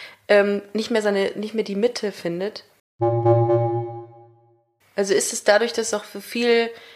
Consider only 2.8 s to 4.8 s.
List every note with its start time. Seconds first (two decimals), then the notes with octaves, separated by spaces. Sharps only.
3.01 A#2
3.25 A#2
3.48 A#2